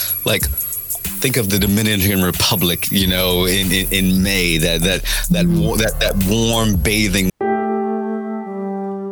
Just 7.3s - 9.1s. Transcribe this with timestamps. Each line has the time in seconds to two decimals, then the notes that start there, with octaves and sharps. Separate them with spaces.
7.41 A3 G4
8.45 G3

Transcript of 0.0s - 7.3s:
like think of the Dominican Republic, you know, in in, in May that that that wa- mm-hmm. that that warm bathing